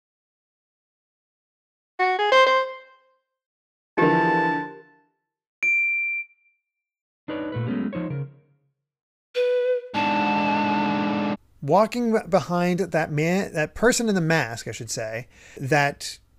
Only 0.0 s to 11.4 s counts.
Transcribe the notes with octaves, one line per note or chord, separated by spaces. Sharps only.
F#4
G#4
C5
C5
D3 E3 F3 G4 A#4 A5
D7
D4 D#4 B4 C#5 D5
A#2 A3 B4
F#3 G#3 A3 B3 C#4 G4
F3 D#4 C5 C#5
C#3 A#4
B4
G#2 D3 A5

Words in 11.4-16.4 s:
walking behind that man, that person in the mask, I should say, that